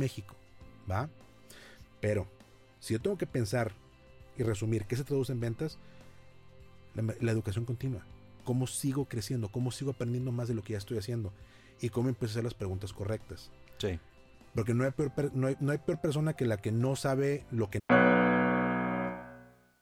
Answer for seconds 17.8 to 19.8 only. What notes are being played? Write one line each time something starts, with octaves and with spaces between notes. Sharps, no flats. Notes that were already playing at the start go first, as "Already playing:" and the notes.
B1 B3 C#5 F#6